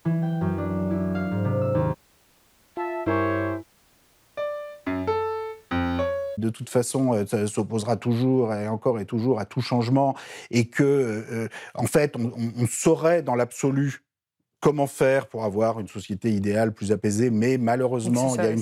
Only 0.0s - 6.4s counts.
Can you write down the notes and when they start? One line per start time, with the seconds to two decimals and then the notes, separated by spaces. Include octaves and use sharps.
0.05 E3
0.22 G5
0.41 F#2
0.58 D4
0.90 E4
1.15 F5
1.31 G#2
1.44 C3
1.61 E6
1.75 D#2
2.77 F4 E5 A5
3.06 G2 E4 G4 A#4 C5 C#5 G#5
4.37 D5
4.86 F#2
5.07 A4
5.71 F2
5.99 C#5